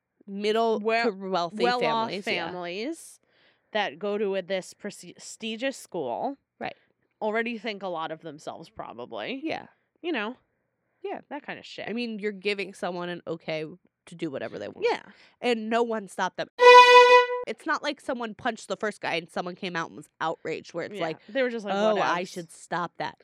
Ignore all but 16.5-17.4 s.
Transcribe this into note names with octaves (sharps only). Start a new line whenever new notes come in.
B4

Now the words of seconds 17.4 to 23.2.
It's not like someone punched the first guy and someone came out and was outraged, where it's yeah. like. they were just like, oh, I should stop that.